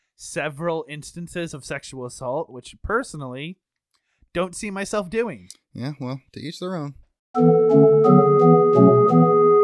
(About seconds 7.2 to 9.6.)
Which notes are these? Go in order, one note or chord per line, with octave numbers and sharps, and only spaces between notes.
E3 B3 A4
D3 A3 C#4
D3 F#3 B3 G#4
E3 B3
B2 F#3 A3 C#4
E3 B3 G#4